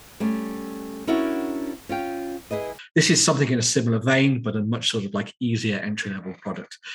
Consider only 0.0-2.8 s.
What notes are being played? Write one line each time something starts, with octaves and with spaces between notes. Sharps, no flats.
G3 A3 C#4
C#4 D4 E4 F#4 A#4
C#4 F4 G5
E4 G#4 B4 D#5